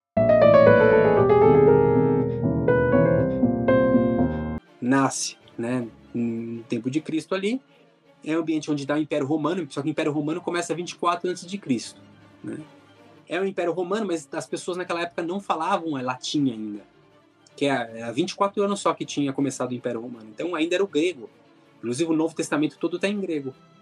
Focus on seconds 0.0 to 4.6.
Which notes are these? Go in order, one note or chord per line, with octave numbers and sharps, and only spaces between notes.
A#1 E5
D#5
A2 E3 D5
C#5
A#1 B4
A4
A2 A4
E3
G#4
E1 G4
G#4
E2 C3 D#3 A4
G#4
E1 A#4
E2 C3 D#3
E1
D#2 C#3 E3
E1 B4
D#2 C#3 E3 C#5
C5
C2
A#2
C2 C5
A#2
D#2